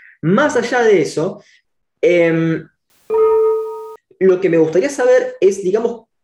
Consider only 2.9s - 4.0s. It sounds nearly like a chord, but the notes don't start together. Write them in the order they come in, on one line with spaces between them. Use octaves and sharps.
A4 A#5 D#6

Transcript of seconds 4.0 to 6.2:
lo que me gustaría saber es, digamos,